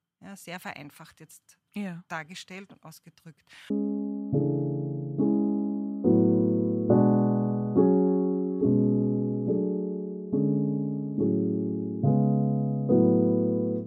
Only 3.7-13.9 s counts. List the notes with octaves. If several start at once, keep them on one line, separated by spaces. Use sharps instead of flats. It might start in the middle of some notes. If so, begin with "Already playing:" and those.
Already playing: G#3 C#4 G#4
C#3 E3 A3 D4 G#4
G#3 C#4 E4 G#4
A2 F#3 B3
B2 G#3 D4 F#4
F#3 C#4 G#4
B2 G#3 C#4 G#4
F#3 A3 D4 G#4
D3 G#3 C#4 G#4
A2 F#3 C#4 G#4
C#3 G#3 B3
A2 F#3 B3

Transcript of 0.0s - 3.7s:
Ja, sehr vereinfacht jetzt ja. dargestellt und ausgedrückt.